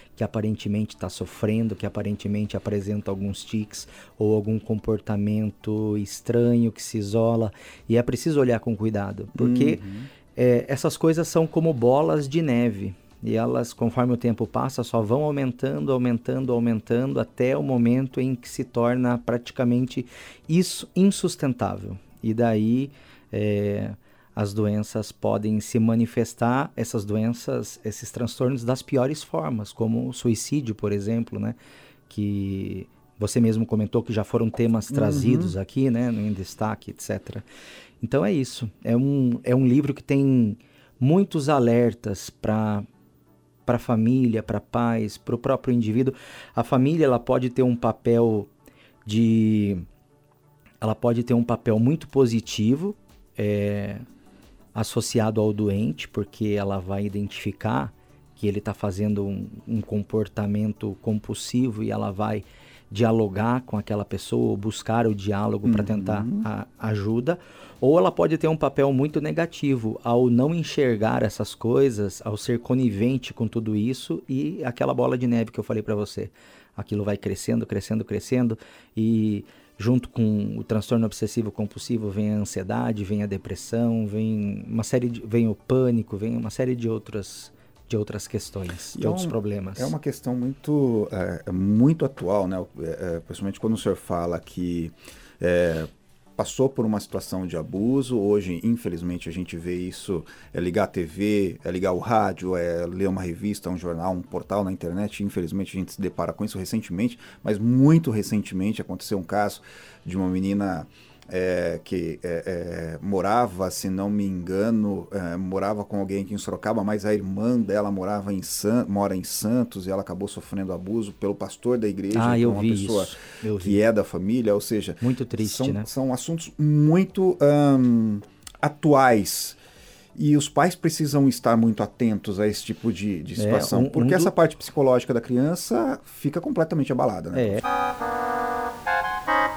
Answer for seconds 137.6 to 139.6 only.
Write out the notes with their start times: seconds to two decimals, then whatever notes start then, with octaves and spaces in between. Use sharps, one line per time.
137.64 B3 C#4 G5 D#6
138.00 A#3 B3 D4
138.86 C5 F5 F#5 G#5 A5
139.04 F#5 G#5 C6
139.27 C#4 D#4 C5 D#5 B5 C#6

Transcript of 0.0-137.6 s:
que aparentemente está sofrendo, que aparentemente apresenta alguns tics ou algum comportamento estranho que se isola. E é preciso olhar com cuidado, porque uhum. é, essas coisas são como bolas de neve. E elas, conforme o tempo passa, só vão aumentando, aumentando, aumentando, até o momento em que se torna praticamente isso insustentável. E daí. É, as doenças podem se manifestar, essas doenças, esses transtornos das piores formas, como o suicídio, por exemplo, né? Que você mesmo comentou que já foram temas uhum. trazidos aqui, né? Em destaque, etc. Então é isso. É um, é um livro que tem muitos alertas para para a família, para pais, para o próprio indivíduo. A família ela pode ter um papel de, ela pode ter um papel muito positivo é, associado ao doente, porque ela vai identificar que ele está fazendo um, um, comportamento compulsivo e ela vai dialogar com aquela pessoa, buscar o diálogo uhum. para tentar a, ajuda, ou ela pode ter um papel muito negativo ao não enxergar essas coisas, ao ser conivente com tudo isso e aquela bola de neve que eu falei para você, aquilo vai crescendo, crescendo, crescendo e junto com o transtorno obsessivo compulsivo vem a ansiedade, vem a depressão, vem uma série de, vem o pânico, vem uma série de outras de outras questões, de é outros um, problemas. É uma questão muito é, muito atual, né? É, é, principalmente quando o senhor fala que é, passou por uma situação de abuso. Hoje, infelizmente, a gente vê isso, é ligar a TV, é ligar o rádio, é ler uma revista, um jornal, um portal na internet. Infelizmente, a gente se depara com isso recentemente, mas muito recentemente aconteceu um caso de uma menina é, que é, é, morava, se não me engano, é, morava com alguém aqui em Sorocaba, mas a irmã dela morava em San, mora em Santos e ela acabou sofrendo abuso pelo pastor da igreja, ah, é uma pessoa que é da família, ou seja, muito triste, são, né? são assuntos muito atuais E os pais precisam estar muito atentos a esse tipo de, de situação, É, um- porque um essa do- parte psicológica da criança fica completamente abalada, né?